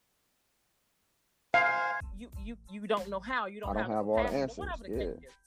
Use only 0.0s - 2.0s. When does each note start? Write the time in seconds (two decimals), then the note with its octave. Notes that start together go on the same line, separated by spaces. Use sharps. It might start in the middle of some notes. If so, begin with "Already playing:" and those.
1.54 C5 F5 G#5